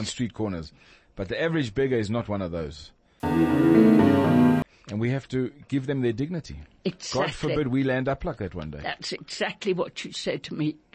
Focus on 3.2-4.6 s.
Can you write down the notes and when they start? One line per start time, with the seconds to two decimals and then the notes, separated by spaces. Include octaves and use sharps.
3.23 E2 D3
3.33 E3
3.43 D#3
3.49 C#3
3.61 E3
3.74 A3
3.81 D#3
3.98 G2 C#3
4.24 B2 D#3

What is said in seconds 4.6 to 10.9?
And we have to give them their dignity. Exactly. God forbid we land up like that one day. That's exactly what you said to me